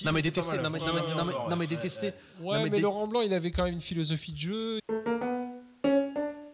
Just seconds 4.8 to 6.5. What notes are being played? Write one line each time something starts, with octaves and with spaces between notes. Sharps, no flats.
A3
A#3
B3
C#4
D4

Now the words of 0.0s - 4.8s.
Non mais Non mais hein. non mais- Ouais, non mais- ouais, non mais ouais. détester. Ouais, Non, mais, mais des- Laurent Blanc, il avait quand même une philosophie de jeu.